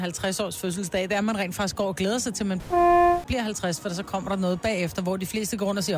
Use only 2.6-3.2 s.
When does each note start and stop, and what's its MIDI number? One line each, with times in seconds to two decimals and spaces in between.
2.72 3.15 65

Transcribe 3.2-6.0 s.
bliver 50, for så kommer der noget bagefter, hvor de fleste går rundt og siger,